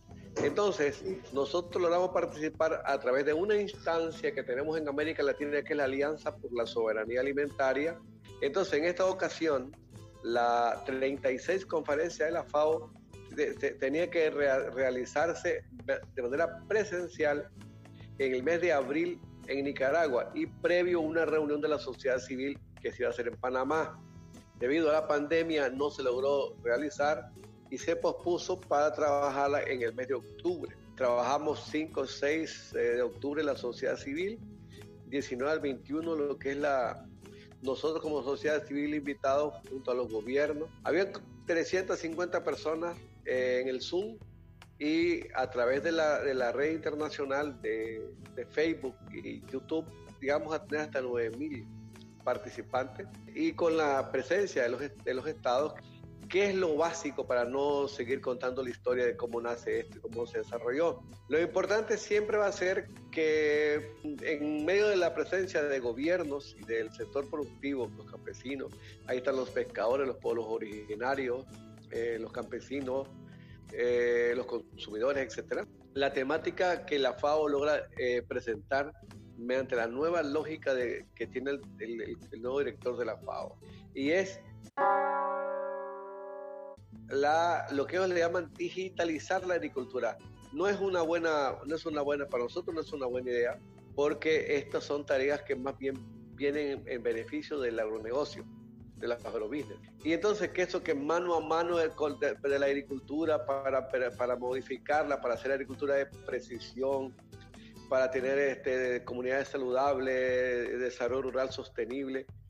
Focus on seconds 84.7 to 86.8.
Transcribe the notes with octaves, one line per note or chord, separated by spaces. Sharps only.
G3 C#4